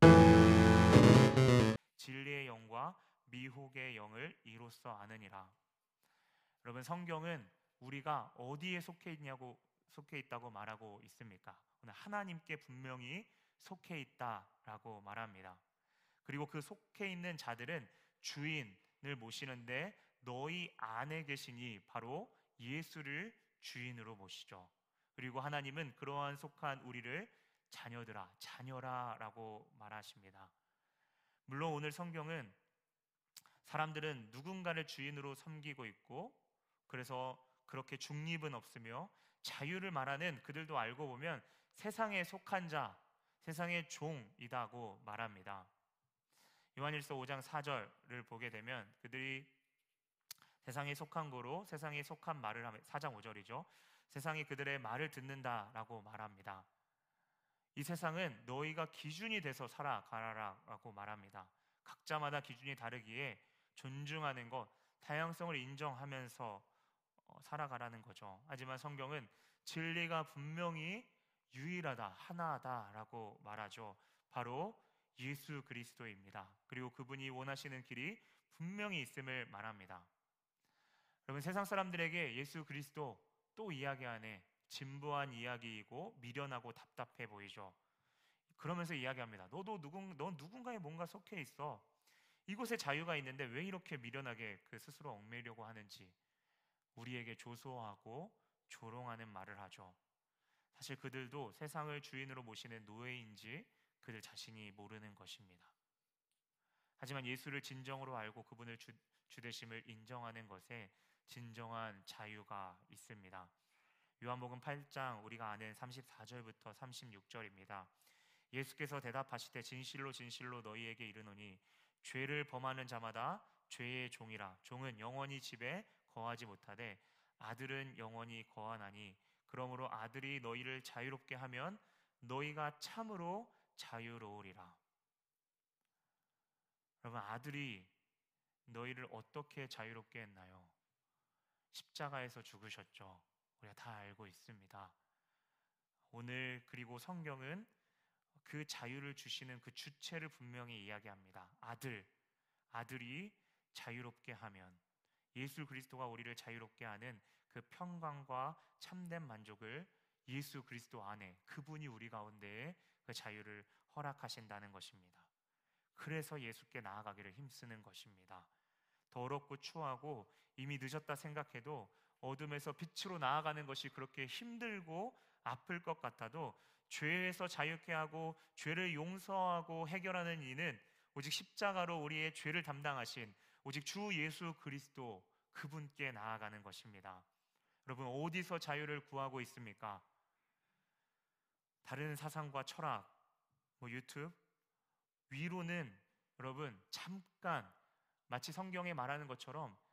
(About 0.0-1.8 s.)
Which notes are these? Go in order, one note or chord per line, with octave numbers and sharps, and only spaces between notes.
F2 A2 E3
G#2 B2 D3
G#2 B2 E3
A2 C3
C3
B2
A2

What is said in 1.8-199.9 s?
진리의 영과 미혹의 영을 이로써 아느니라. 여러분 성경은 우리가 어디에 속해 있냐고 속해 있다고 말하고 있습니까? 오늘 하나님께 분명히 속해 있다라고 말합니다. 그리고 그 속해 있는 자들은 주인 을 모시는데 너희 안에 계시니 바로 예수를 주인으로 모시죠. 그리고 하나님은 그러한 속한 우리를 자녀들아, 자녀라라고 말하십니다. 물론 오늘 성경은 사람들은 누군가를 주인으로 섬기고 있고 그래서 그렇게 중립은 없으며 자유를 말하는 그들도 알고 보면 세상에 속한 자, 세상의 종이다고 말합니다. 요한일서 5장 4절을 보게 되면 그들이 세상에 속한 거로 세상에 속한 말을 하며 4장 5절이죠. 세상이 그들의 말을 듣는다라고 말합니다. 이 세상은 너희가 기준이 돼서 살아가라라고 말합니다. 각자마다 기준이 다르기에 존중하는 것, 다양성을 인정하면서 어, 살아가라는 거죠. 하지만 성경은 진리가 분명히 유일하다, 하나다라고 말하죠. 바로 예수 그리스도입니다. 그리고 그분이 원하시는 길이 분명히 있음을 말합니다. 여러분 세상 사람들에게 예수 그리스도 또 이야기하네 진부한 이야기이고 미련하고 답답해 보이죠. 그러면서 이야기합니다. 너도 누군 넌 누군가에 뭔가 속해 있어. 이곳에 자유가 있는데 왜 이렇게 미련하게 그 스스로 얽매려고 하는지 우리에게 조소하고 조롱하는 말을 하죠. 사실 그들도 세상을 주인으로 모시는 노예인지 그들 자신이 모르는 것입니다. 하지만 예수를 진정으로 알고 그분을 주, 주되심을 인정하는 것에 진정한 자유가 있습니다. 요한복음 8장 우리가 아는 34절부터 36절입니다. 예수께서 대답하시되 진실로 진실로 너희에게 이르노니 죄를 범하는 자마다 죄의 종이라 종은 영원히 집에 거하지 못하되 아들은 영원히 거하나니 그러므로 아들이 너희를 자유롭게 하면 너희가 참으로 자유로우리라. 여러분 아들이 너희를 어떻게 자유롭게 했나요? 십자가에서 죽으셨죠. 우리가 다 알고 있습니다. 오늘 그리고 성경은 그 자유를 주시는 그 주체를 분명히 이야기합니다. 아들, 아들이 자유롭게 하면 예수 그리스도가 우리를 자유롭게 하는 그 평강과 참된 만족을 예수 그리스도 안에 그분이 우리 가운데에 그 자유를 허락하신다는 것입니다. 그래서 예수께 나아가기를 힘쓰는 것입니다. 더럽고 추하고 이미 늦었다 생각해도 어둠에서 빛으로 나아가는 것이 그렇게 힘들고 아플 것 같아도 죄에서 자유케 하고 죄를 용서하고 해결하는 이는 오직 십자가로 우리의 죄를 담당하신 오직 주 예수 그리스도 그분께 나아가는 것입니다. 여러분 어디서 자유를 구하고 있습니까? 다른 사상과 철학, 뭐 유튜브 위로는 여러분 잠깐 마치 성경에 말하는 것처럼